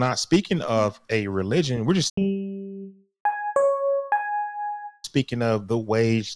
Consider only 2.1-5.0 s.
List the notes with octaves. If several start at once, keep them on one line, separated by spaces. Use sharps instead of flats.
G3
G#5
C#5
G#5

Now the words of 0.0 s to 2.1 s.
not speaking of a religion. We're just